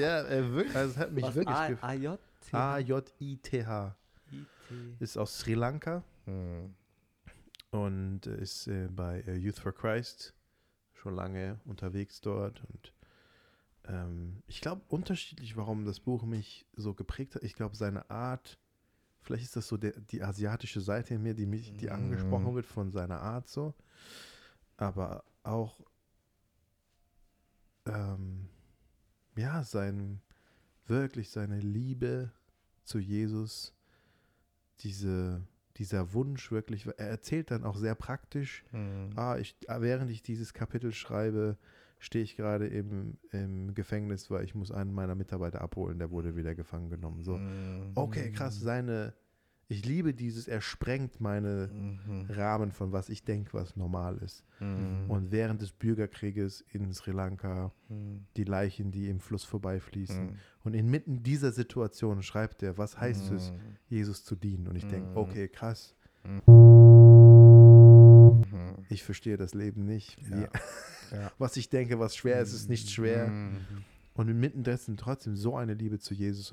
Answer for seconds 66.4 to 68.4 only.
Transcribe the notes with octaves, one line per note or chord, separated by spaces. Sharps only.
A#2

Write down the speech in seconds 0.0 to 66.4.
Ja, er wirklich, also hat mich Was? wirklich A- gef- AJ? A-J-I-T-H. I-T. Ist aus Sri Lanka Mhm. Und ist äh, bei äh, Youth for Christ schon lange unterwegs dort. Und ähm, ich glaube, unterschiedlich, warum das Buch mich so geprägt hat. Ich glaube, seine Art, vielleicht ist das so der, die asiatische Seite in mir, die mich, die Mhm. angesprochen wird von seiner Art so. Aber auch ähm, ja, sein wirklich seine Liebe zu Jesus, diese, dieser Wunsch wirklich, er erzählt dann auch sehr praktisch, Mhm. ah, ich, ah, während ich dieses Kapitel schreibe, stehe ich gerade im, im Gefängnis, weil ich muss einen meiner Mitarbeiter abholen, der wurde wieder gefangen genommen. So, Mhm. okay, krass, seine, ich liebe dieses, er sprengt meine Mhm. Rahmen von was ich denke, was normal ist. Mhm. Und während des Bürgerkrieges in Sri Lanka, Mhm. die Leichen, die im Fluss vorbeifließen. Mhm. Und inmitten dieser Situation schreibt er, was heißt es, Mhm. Jesus zu dienen? Und ich denke, Mhm. okay, krass,